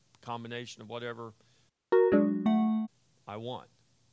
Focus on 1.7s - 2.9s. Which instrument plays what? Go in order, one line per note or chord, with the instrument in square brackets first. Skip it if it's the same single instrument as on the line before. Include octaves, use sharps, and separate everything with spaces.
[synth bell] F#4 [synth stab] A#4
[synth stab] F#3 G#3 D4
[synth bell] A3 F#5